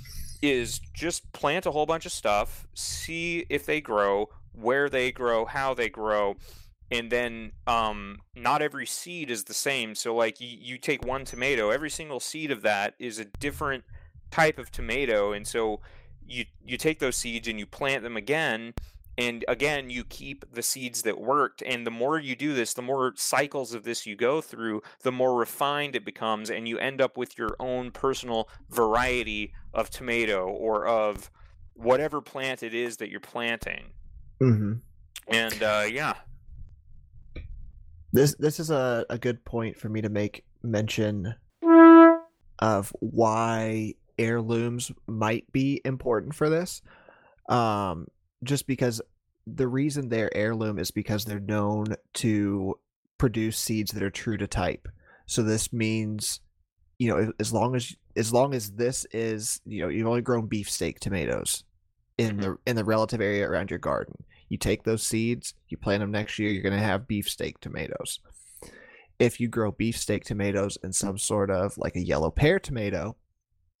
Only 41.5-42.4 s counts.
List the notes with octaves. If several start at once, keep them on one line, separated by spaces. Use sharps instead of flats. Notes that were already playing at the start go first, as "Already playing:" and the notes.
E4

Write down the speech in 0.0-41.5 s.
is just plant a whole bunch of stuff, see if they grow, where they grow, how they grow, and then um, not every seed is the same. So, like, you, you take one tomato, every single seed of that is a different type of tomato, and so you you take those seeds and you plant them again and again you keep the seeds that worked. And the more you do this the more cycles of this you go through the more refined it becomes and you end up with your own personal variety of tomato or of whatever plant it is that you're planting. Mm-hmm. and uh, yeah. This this is a, a good point for me to make mention